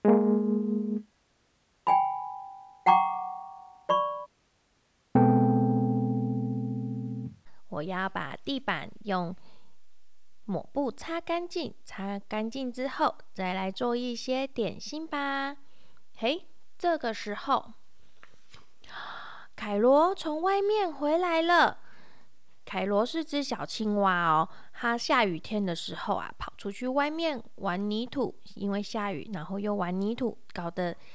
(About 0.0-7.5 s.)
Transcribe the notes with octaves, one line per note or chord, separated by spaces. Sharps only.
G#3 A#3
G5 G#5 B5
F#5 G5 A#5 C#6 D6
D5 B5 C#6
B2 G#3 B3 C4 A4 G5